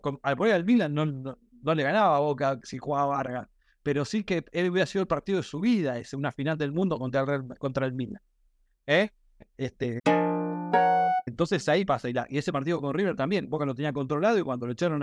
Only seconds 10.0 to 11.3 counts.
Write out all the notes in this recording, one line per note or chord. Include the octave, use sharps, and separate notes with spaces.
F3 D4 A#4 D#5 G#5
A#4 C#5 F#5 A#5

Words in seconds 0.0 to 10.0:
al poner al Milan no, no, le ganaba a Boca si jugaba Vargas pero sí que él hubiera sido el partido de su vida, es una final del mundo contra el, contra el Milan. ¿Eh? Este,